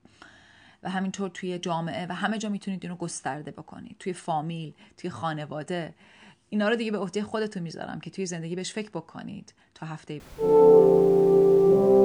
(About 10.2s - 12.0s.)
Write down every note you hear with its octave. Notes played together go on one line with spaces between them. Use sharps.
D3 F3 C4 A4
G4
C3 G3 C4